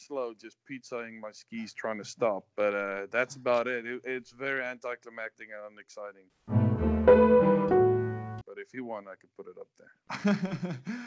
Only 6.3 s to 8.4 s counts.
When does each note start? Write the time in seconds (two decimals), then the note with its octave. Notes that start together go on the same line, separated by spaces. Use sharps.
6.48 G#2 B2 A3
6.77 D#2 F3 A3
7.08 A3 B4
7.38 D#3 E3 G3
7.71 A2 F#4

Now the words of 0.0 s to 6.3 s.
slow, just pizzaing my skis, trying to stop. But uh, that's about it. it. It's very anticlimactic and unexciting.